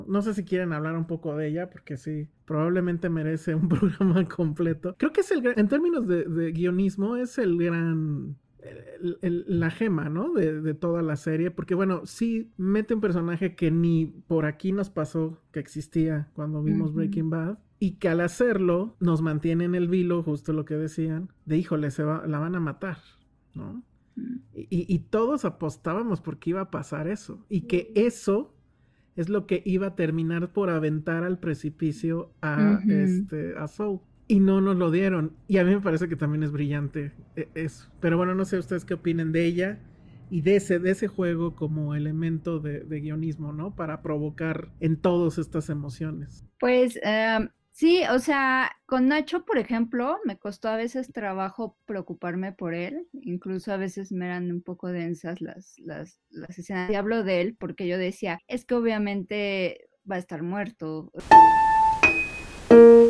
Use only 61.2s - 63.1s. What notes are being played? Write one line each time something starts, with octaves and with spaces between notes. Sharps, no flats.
A5
D#7
A#3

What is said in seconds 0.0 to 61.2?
No sé si quieren hablar un poco de ella, porque sí, probablemente merece un programa completo. Creo que es el gran, en términos de, guionismo, es el gran la gema, ¿no? De, de, toda la serie, porque bueno, sí mete un personaje que ni por aquí nos pasó que existía cuando vimos Breaking Bad. Y que al hacerlo nos mantiene en el vilo, justo lo que decían, de híjole, se va, la van a matar, ¿no? Y, todos apostábamos porque iba a pasar eso. Y que eso es lo que iba a terminar por aventar al precipicio a, este, a Soul. Y no nos lo dieron. Y a mí me parece que también es brillante e, eso. Pero bueno, no sé ustedes qué opinen de ella y de ese, de ese juego como elemento de, guionismo, ¿no? Para provocar en todos estas emociones. Pues em, Sí, o sea, con Nacho, por ejemplo, me costó a veces trabajo preocuparme por él, incluso a veces me eran un poco densas las, las, las escenas. Y hablo de él porque yo decía, es que obviamente va a estar muerto, o